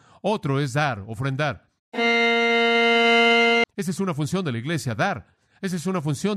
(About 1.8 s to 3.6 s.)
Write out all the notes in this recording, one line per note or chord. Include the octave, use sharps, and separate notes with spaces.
A#3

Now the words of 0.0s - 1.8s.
Otro es dar, ofrendar.